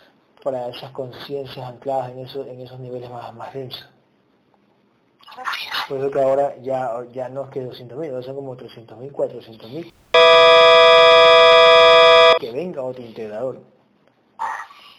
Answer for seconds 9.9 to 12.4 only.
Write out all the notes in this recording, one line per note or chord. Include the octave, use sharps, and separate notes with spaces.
B4 E5 D6 D#6 G#6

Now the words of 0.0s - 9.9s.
para esas conciencias ancladas en esos, en esos niveles más, más densos. Por eso que ahora ya, ya no es que 200.000, ahora son como 300.000, 400.000,